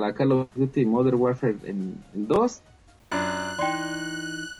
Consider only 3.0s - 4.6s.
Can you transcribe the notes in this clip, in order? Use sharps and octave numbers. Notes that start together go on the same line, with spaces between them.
F#2 D4 F4 F#6
E3 D#4 D5 G5 C6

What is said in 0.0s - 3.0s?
la Call of Duty Modern Warfare en, en 2.